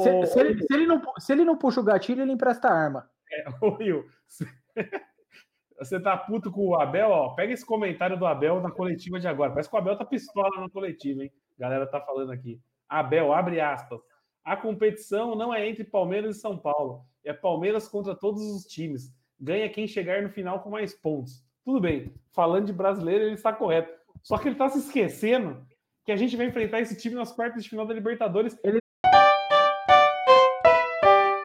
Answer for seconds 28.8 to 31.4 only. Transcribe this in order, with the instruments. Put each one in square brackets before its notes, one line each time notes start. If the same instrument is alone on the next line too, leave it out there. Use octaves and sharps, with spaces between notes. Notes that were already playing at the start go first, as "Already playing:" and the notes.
[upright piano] F#5
[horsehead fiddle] D5 [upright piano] G5
[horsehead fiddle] D5
[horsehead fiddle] D5 [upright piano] F#5
[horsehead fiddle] C5
[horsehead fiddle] B4 [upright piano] E5
[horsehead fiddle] G4 [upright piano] D5